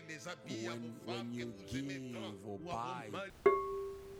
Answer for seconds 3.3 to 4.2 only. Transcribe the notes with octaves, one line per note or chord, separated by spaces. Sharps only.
G4